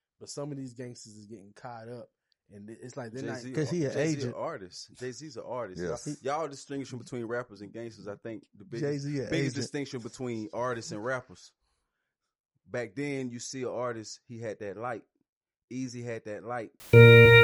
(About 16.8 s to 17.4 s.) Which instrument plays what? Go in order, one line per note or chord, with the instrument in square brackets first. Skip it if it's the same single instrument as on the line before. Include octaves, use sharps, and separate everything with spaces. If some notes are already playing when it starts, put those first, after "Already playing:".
[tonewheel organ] A#2 A#4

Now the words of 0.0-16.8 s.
But some of these gangsters is getting caught up, and it's like they're not. Jay-Z, 'Cause he an Jay-Z agent. artist. Jay Z's an artist. Yes. Y'all, y'all distinguishing between rappers and gangsters. I think the biggest, biggest agent. distinction between artists and rappers. Back then, you see an artist, he had that light. Eazy had that light.